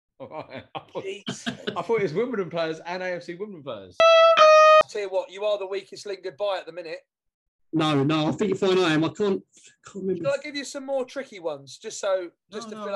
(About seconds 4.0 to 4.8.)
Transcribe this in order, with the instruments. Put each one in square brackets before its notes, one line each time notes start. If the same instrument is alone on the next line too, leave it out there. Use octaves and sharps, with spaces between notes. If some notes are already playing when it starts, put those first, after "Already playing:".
Already playing: [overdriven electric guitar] E5
D#5